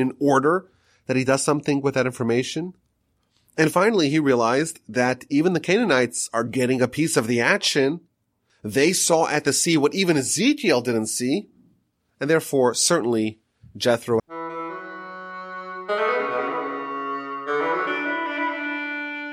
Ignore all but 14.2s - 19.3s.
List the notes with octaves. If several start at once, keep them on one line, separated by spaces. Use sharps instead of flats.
E3
E3
F#3
G#3
A3
B3
C#3
B2
C#3
E3
C#3
D3
E3
F#3
D4
E4
D4
E4
D4